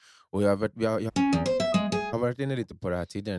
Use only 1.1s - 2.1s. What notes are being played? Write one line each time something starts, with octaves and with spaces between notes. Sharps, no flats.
C#4
E2
C5
E5
G#3
G#4